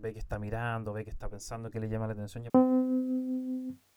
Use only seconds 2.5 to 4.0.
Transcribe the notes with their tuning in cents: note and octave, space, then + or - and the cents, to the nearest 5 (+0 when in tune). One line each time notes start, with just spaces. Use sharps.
C4 -35